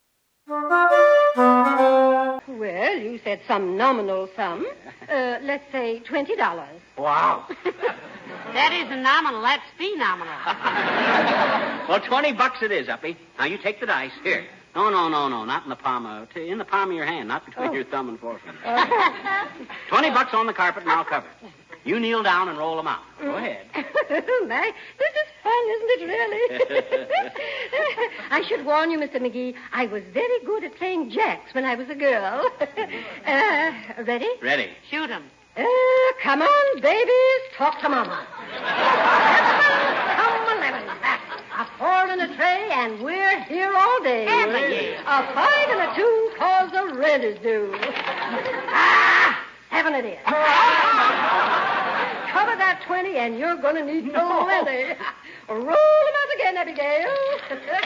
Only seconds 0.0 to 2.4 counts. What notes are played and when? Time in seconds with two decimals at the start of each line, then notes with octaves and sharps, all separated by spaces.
0.47 D4
0.68 F4
0.89 D5
1.35 B3
1.63 C#4
1.75 C4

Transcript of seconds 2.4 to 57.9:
Well, you said some nominal sum. Uh, let's say $20. Wow. That isn't nominal, that's phenomenal. well, 20 bucks it is, Uppy. Now, you take the dice. Here. No, no, no, no. Not in the palm of... t- In the palm of your hand, not between Oh. your thumb and forefinger. 20 bucks on the carpet, and I'll cover it. You kneel down and roll them out. Go ahead. My, this is fun, isn't it, really? I should warn you, Mr. McGee, I was very good at playing jacks when I was a girl. uh, ready? Ready. Shoot 'em. Uh, come on, babies, talk to Mama. come eleven. A four and a tray, and we're here all day. Abigail. A five and a two, cause the rent is due. ah, seven it is. Cover that twenty, and you're going to need plenty. Roll them out again, Abigail.